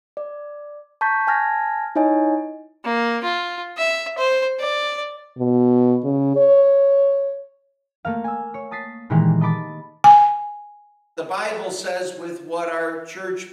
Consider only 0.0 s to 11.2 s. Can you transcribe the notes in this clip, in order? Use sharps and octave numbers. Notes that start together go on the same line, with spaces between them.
D5
A5 A#5 C#6 G6 B6
G#5 A5 F6 G#6 A#6
D#4 E4 C#5 D#5 G#5
A#3
F4
E5
C5
D5
B2
C#3
C#5
A3 A#3 F5
G#5 E6
C#5
A5 D#6 A6 B6 C7
A#2 D#3 E3 G#3 A#3 G4
D#5 A5 B5 D6 A6
G#5